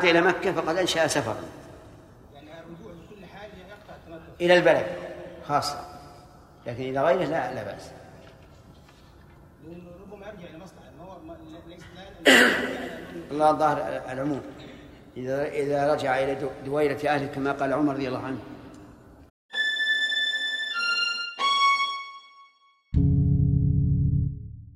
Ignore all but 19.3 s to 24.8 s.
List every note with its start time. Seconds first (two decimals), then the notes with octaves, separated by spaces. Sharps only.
19.53 A6
20.77 F6
21.40 C#6
22.94 D1 F2 C#3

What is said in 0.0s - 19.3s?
إلى مكة فقد أنشأ سفرا. يعني الرجوع لكل حاجة يقطع التمتع إلى البلد خاصة. لكن إذا غيره لا لا بأس. ربما يرجع هو ليس إلى- الله ظاهر العموم. إذا إذا رجع إلى دو- دويرة أهله كما قال عمر رضي الله عنه.